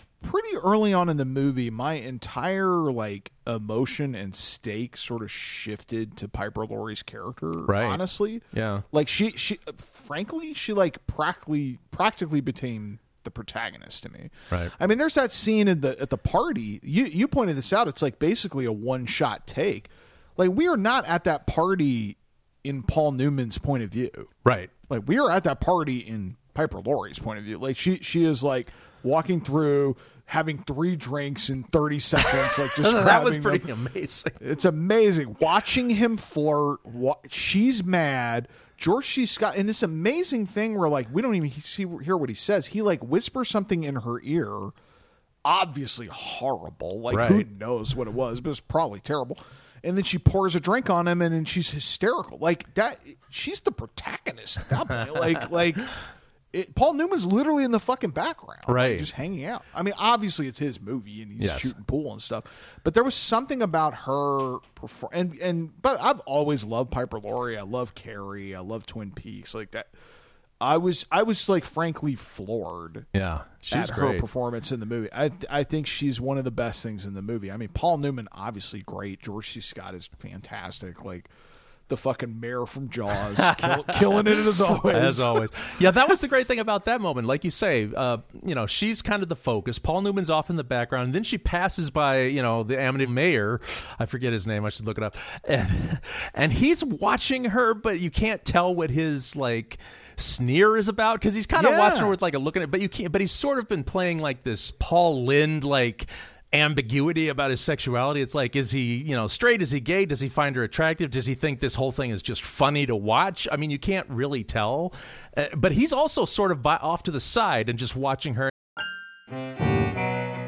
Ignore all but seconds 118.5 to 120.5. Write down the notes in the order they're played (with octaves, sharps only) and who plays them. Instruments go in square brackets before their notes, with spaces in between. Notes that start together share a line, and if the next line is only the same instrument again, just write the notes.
[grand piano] F6 G6 F7
[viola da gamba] C3 C4
[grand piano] F#1 D#2 A2 [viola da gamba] F#4 G4
[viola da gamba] B2 F#3 [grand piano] D#5 A#5 D7